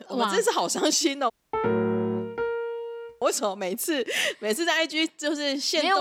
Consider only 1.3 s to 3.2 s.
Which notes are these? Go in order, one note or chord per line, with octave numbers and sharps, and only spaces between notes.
A4
A2 F#3 A#4
A#4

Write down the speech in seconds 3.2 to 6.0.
为什么每次 每次在 IG 就是现没有？